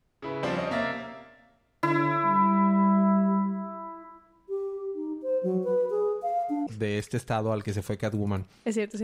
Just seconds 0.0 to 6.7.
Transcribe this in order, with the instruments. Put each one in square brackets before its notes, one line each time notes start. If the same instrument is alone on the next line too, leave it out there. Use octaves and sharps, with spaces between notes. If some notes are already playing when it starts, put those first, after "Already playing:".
[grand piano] C#3 E4 B4
F3 G3 C4 D4 F4
C#4 D4 C5 D#5
C3 A#3 E5 A6
[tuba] D3 [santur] E4
[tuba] G3
[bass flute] G4
D#4
C5
F#3
B4
G#4
F5
D4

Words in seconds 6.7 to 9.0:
de este estado al que se fue Catwoman. Es cierto, es cierto.